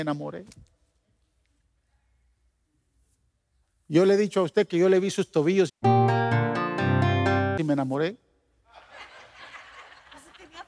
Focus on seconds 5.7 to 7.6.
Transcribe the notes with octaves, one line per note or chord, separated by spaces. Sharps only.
A#2 G4
A#3
A#2 D3
F3
G2 C3 G3
F4
G3